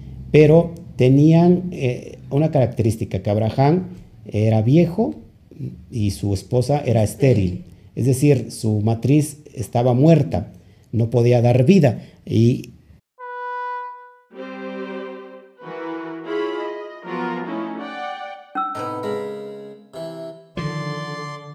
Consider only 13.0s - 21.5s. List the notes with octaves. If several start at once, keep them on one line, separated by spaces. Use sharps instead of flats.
B4
G3 C4 G4 C5
E3 F#4 A#4 B4
E4 F4 G#4 C#5 B5
D#5
F3 F#3 B3 F4 A#4
A3 C#4 D#4 E4
D5 F#5 G5
C#4 E6
A2 C3 B3 D#4
C#3 G#3 A#4 B5
C3 E3
D3 D#3 F3 D5 C6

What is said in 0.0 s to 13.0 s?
pero tenían eh, una característica, que Abraham era viejo y su esposa era estéril, es decir, su matriz estaba muerta, no podía dar vida. Y